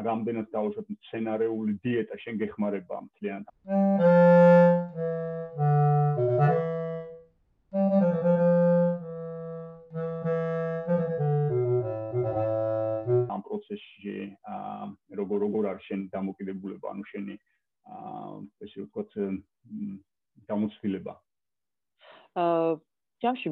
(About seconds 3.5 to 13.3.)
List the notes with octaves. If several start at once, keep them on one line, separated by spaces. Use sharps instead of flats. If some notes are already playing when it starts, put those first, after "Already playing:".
G3
F3
E3
D3
B2
B2
D3
E3
G3
G3
F3
E3
F3
F3
E3
E3
E3
F3
E3
E3
D3
B2
B2
A2
B2
A2
A2
B2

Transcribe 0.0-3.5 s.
რამდენად დაუშვათ სცენარეული დიეტა შენ გეხმარება მთლიანად